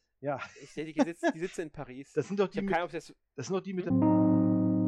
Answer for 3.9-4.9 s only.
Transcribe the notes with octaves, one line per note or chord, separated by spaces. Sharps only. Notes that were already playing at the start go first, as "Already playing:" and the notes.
Already playing: A2 F#3 C4
D#4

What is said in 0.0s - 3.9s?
ja, Ich denke, die sitzen, die sitzen in Paris. das sind doch die, mit, keine das das sind doch die mit Hm?